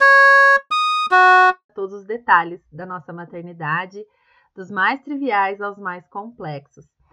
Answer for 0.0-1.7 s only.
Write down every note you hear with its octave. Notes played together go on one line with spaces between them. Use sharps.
C#5
D#6
F#4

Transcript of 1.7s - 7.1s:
todos os detalhes da nossa maternidade, dos mais triviais aos mais complexos.